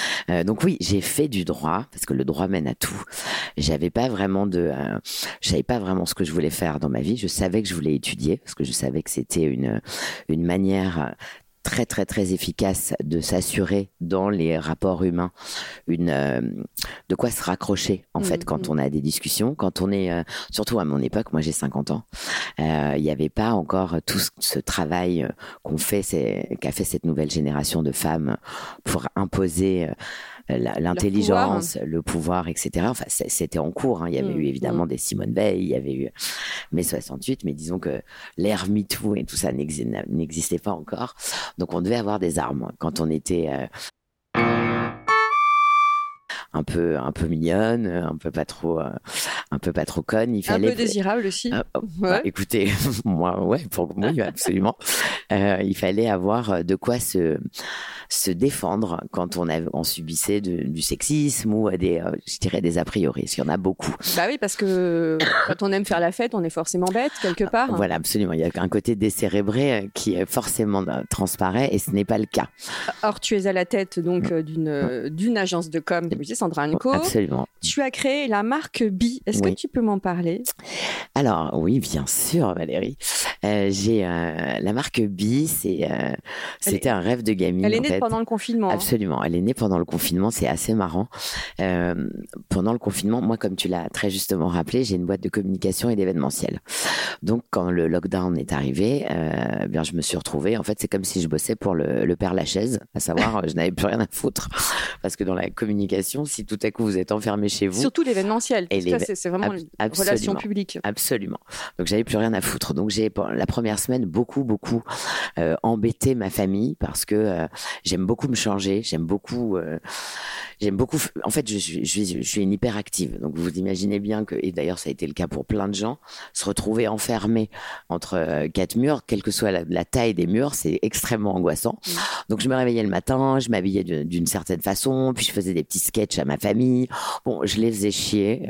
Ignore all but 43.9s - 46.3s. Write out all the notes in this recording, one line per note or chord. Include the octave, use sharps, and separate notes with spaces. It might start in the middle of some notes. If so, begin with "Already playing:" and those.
G#1 A#2 C#7
A4 C#6
D6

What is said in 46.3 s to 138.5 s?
un peu un peu mignonne, un peu pas trop euh, un peu pas trop conne. Il un fallait peu désirable aussi. Oh, Ouais. bah, écoutez, moi, ouais, pour moi, absolument. Il fallait avoir de quoi se se défendre quand on subissait de- du sexisme ou des, je dirais des a priori. Parce qu'il y en a beaucoup. Bah oui, parce que quand on aime faire la fête, on est forcément bête quelque part. Voilà, absolument. Il y a un côté décérébré euh, qui euh, forcément euh, transparaît et ce n'est pas le cas. Or, tu es à la tête donc euh, d'une euh, d'une agence de com, dis, Sandra Co. Absolument. Tu as créé la marque B. Est-ce Oui. que tu peux m'en parler? Alors oui, bien sûr, Valérie. Euh, j'ai euh, la marque Bi, c'est euh, c'était un rêve de gamine. Elle est en née fait. pendant le confinement. Absolument. Elle est née pendant le confinement. C'est assez marrant. Euh, pendant le confinement, moi, comme tu l'as très justement rappelé, j'ai une boîte de communication et d'événementiel. Donc, quand le lockdown est arrivé, euh, bien, je me suis retrouvée. En fait, c'est comme si je bossais pour le, le père Lachaise, à savoir, je n'avais plus rien à foutre. Parce que dans la communication, si tout à coup vous êtes enfermé chez vous, Surtout l'événementiel. Et l'éve- c'est vraiment une relation publique. Absolument. Donc j'avais plus rien à foutre. Donc j'ai la première semaine beaucoup beaucoup euh, embêté ma famille parce que euh, j'aime beaucoup me changer, j'aime beaucoup euh, j'aime beaucoup en fait je je suis une hyperactive. Donc vous imaginez bien que et d'ailleurs ça a été le cas pour plein de gens se retrouver enfermé entre euh, quatre murs, quelle que soit la, la taille des murs, c'est extrêmement angoissant. Donc je me réveillais le matin, je m'habillais d'une certaine façon, puis je faisais des petits sketchs à ma famille. Bon, je les faisais chier.